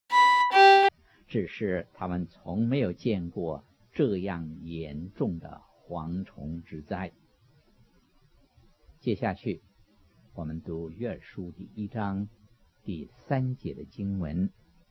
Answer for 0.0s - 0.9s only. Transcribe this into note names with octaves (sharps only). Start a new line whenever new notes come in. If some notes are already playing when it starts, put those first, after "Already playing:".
B5
G4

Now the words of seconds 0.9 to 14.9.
只是他们从没有见过这样严重的蝗虫之灾。接下去，我们读约珥书第一章第三节的经文。